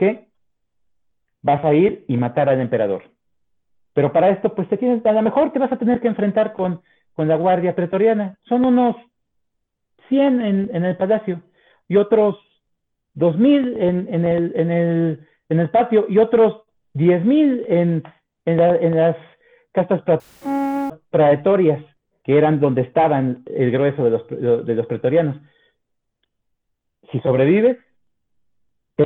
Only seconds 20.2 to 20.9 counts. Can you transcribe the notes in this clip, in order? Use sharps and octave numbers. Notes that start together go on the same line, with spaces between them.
C#4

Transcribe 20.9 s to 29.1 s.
praetorias, que eran donde estaban el grueso de los, de los pretorianos. Si sobrevives, te